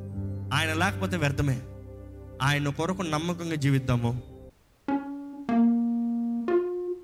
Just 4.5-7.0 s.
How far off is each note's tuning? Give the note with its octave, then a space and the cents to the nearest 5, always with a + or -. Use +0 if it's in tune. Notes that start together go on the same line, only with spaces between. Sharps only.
C#4 +35
A#3 +10
F4 +35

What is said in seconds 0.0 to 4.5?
ఆయన లేకపోతే వ్యర్థమే. ఆయన కొరకు నమ్మకంగా జీవిద్దాము.